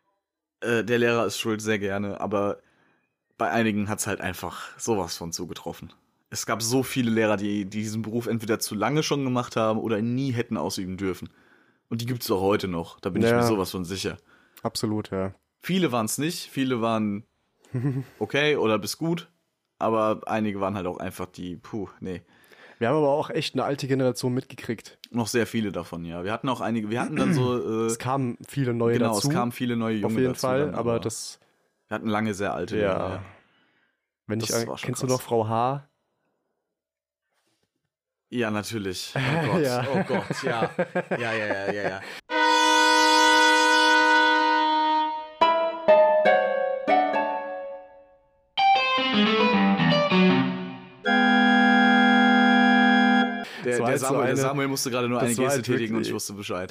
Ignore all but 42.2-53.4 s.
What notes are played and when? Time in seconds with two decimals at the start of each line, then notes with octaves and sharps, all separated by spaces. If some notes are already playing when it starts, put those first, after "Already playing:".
42.32 D#4 B4
45.41 E4 A#4 E5 B5
45.88 D#5 F5 A5
46.25 C5 C#5 F#5
46.87 D4 D#5 E5 F#5
47.13 C#5 A5
48.59 G5
48.76 C5
48.98 C4
49.14 G#3
49.26 A3
49.40 B4
49.53 G2
49.79 E2
49.92 D5
50.11 F#3
50.30 C3
51.06 G#3 B3 F5 G5 G#6